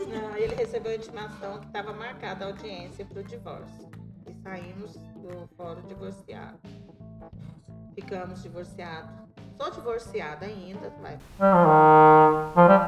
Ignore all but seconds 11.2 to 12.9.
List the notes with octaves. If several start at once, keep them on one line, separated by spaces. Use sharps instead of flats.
G3
F3
D#3
F3
G3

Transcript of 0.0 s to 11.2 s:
Não, ele recebeu a intimação que estava marcada a audiência para o divórcio. E saímos do fórum divorciado. Ficamos divorciados. Sou divorciada ainda,